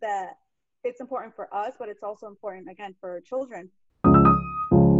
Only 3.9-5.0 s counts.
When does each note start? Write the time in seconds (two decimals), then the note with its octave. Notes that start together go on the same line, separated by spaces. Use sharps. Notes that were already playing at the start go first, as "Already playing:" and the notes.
4.04 C#2 C#3 F3 D#6
4.14 E6
4.25 D#6
4.71 C#2 C#3 F3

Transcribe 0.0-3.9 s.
that it's important for us but it's also important again for children